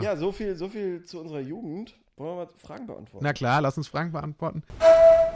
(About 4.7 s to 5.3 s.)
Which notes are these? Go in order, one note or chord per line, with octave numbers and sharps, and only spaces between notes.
E5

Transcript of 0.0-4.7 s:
ja, so viel, so viel zu unserer Jugend. Wollen wir mal Fragen beantworten? Na klar, lass uns Fragen beantworten.